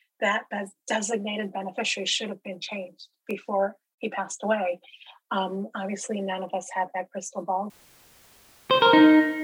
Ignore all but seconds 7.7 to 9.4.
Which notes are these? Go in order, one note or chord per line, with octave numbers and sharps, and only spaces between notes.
C5
A#4
D#4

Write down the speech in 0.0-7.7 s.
that designated beneficiary should have been changed before he passed away. Um, obviously, none of us have that crystal ball.